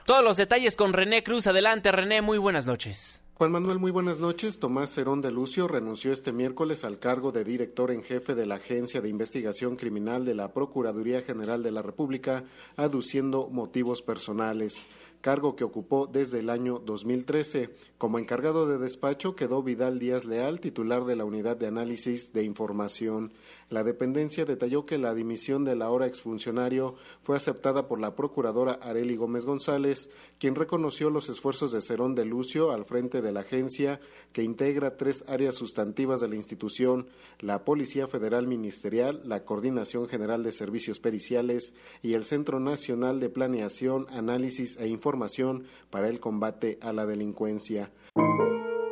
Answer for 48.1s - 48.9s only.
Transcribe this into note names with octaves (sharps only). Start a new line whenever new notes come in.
A2 E3 D#4 B4 C6 C#7
A3 A#4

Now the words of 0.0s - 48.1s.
Todos los detalles con René Cruz. Adelante, René, muy buenas noches. Juan Manuel, muy buenas noches. Tomás Cerón de Lucio renunció este miércoles al cargo de director en jefe de la Agencia de Investigación Criminal de la Procuraduría General de la República, aduciendo motivos personales cargo que ocupó desde el año 2013. Como encargado de despacho quedó Vidal Díaz Leal, titular de la Unidad de Análisis de Información. La dependencia detalló que la dimisión del ahora exfuncionario fue aceptada por la procuradora Areli Gómez González, quien reconoció los esfuerzos de Cerón de Lucio al frente de la agencia, que integra tres áreas sustantivas de la institución, la Policía Federal Ministerial, la Coordinación General de Servicios Periciales y el Centro Nacional de Planeación, Análisis e Información para el combate a la delincuencia.